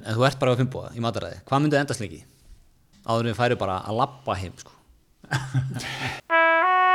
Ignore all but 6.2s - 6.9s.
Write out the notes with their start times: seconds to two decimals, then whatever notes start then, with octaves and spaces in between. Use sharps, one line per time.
6.31 E4
6.63 F#4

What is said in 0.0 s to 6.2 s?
en þú ert bara á fimmboða í mataræði hvað myndi endast lengi? áður en við færi bara að labba heim sko